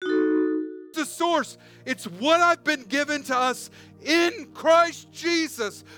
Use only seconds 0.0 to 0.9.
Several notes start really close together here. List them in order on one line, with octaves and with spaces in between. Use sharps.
F#4 D#4 A4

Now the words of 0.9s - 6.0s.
the source? It's what I've been given to us in Christ Jesus.